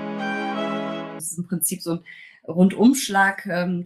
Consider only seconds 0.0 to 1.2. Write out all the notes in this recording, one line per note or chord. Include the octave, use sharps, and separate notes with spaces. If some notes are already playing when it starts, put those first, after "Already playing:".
Already playing: E3 G#3 C#4
G5
E5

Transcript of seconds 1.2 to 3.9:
es ist im Prinzip so ein Rundumschlag ähm,